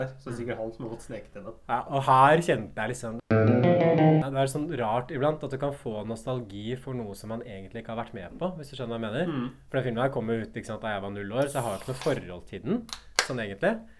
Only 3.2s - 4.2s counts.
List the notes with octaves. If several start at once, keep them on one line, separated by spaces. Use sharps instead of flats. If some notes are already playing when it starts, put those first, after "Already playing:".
A2
B2
F3
E3
D#3